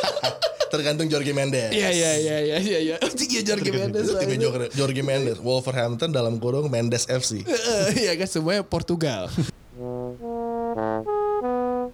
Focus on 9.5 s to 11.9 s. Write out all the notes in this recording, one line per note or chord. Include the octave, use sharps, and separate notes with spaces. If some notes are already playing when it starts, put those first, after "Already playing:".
B2
A#3
A2
G#4
B3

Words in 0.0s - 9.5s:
Tergantung Jorge Mendes. Iya iya iya iya iya iya. Ya Jorge Mendes. Itu lah timnya. Jorge, Jorge Mendes. Wolverhampton dalam kurung Mendes FC. Iya kan semuanya Portugal.